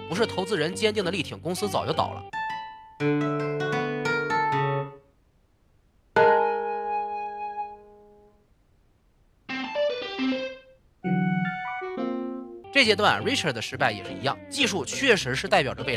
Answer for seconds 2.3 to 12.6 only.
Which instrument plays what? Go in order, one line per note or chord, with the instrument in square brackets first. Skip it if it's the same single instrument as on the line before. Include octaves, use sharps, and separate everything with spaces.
[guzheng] A5
B5
D3
E5
C5
F#4
B3
A#4
A4
C#3
[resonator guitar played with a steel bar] G#3 [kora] A#4 [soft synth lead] G#5 [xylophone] A5 F#6
[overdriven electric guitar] C4
A5
D5
B4
G4
C4
C5
[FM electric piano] D3 E3 F#3 [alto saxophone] F#5
[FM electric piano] F6 A6
B5 D6
[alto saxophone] F#4
[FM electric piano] A#3 F4 [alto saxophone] C4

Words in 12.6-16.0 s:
这阶段 Richard 的失败也是一样，技术确确实是代表着未。